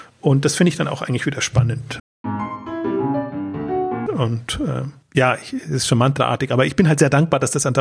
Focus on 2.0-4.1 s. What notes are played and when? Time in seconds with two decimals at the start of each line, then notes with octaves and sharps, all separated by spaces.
2.24 G#2
2.39 C6
2.66 E4
2.84 G3
2.99 C#3
3.14 D5
3.32 G2
3.54 D2
3.68 F#4
3.91 A#2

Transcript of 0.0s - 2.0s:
Und das finde ich dann auch eigentlich wieder spannend.